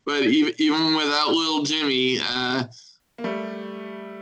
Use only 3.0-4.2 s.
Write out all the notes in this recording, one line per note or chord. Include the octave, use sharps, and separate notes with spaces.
A#3
G3 A3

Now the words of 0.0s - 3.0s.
But even even without little Jimmy, uh,